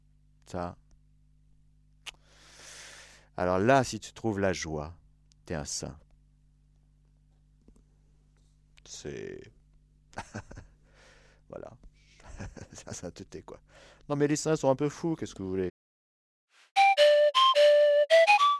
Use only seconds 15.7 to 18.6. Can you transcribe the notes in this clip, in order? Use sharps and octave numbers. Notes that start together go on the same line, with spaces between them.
G5
D5
C6
D5
E5
G#5
D6